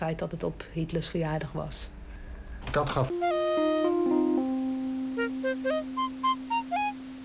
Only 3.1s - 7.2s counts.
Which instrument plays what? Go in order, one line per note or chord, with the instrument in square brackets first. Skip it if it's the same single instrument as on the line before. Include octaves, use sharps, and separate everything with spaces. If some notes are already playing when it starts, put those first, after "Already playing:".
Already playing: [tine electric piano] F4
[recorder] F5
D#5
[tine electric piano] D#4
F4
C4
D#4
C4
[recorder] A#4
C5
C5
D#5
C6
C6
A#5
F5
G#5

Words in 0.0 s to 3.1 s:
feit dat het op Hitlers verjaardag was. Dat gaf